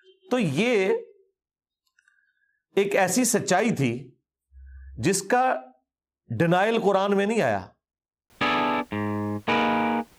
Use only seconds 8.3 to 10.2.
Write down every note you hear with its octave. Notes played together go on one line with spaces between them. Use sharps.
B3 D4 E4 G#4 A4
G#2
A#3 D#4 G#4 A#4 B4